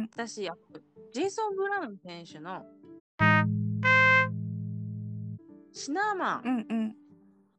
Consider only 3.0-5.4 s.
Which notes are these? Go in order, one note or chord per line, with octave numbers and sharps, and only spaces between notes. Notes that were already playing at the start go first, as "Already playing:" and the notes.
A2 E3 G#3 D#4
C5